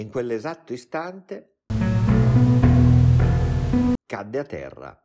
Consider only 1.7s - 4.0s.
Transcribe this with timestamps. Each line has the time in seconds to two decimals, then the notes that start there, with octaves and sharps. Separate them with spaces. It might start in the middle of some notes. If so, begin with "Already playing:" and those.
Already playing: B1 A2
1.81 F#3
2.07 B1 A2 A3
2.36 B3
2.62 F#1 E2 B2 B3
3.19 F#1 E2 B2
3.73 B3